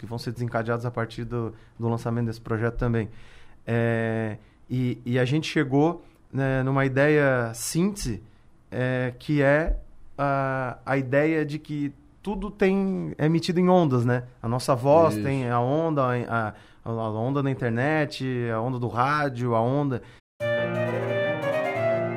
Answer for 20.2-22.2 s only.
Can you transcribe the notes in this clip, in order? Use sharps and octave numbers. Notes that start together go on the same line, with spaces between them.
A#2 D5
F3
A#2 D#5
B4
G3 C5
C#5
C3 D5
D#3
D3 C#5
D#5
G3
F5
A#2 E5
F3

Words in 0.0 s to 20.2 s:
que vão ser desencadeados a partir do, do lançamento desse projeto também. É, e, e, a gente chegou né, numa ideia síntese, é, que é a, a ideia de que tudo tem é emitido em ondas, né? A nossa voz Isso. tem a onda, a, a, onda da internet, a onda do rádio, a onda.